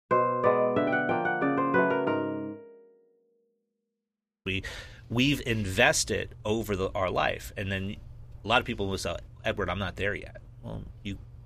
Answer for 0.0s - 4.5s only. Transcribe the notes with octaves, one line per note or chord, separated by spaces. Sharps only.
B2 C5
G#3 B3 D5
D3 E5
G5
F#5
F3 A#3 G5
F#5
C#3 D5
C5
F#3 A3 B4
A#4
G#2 A#4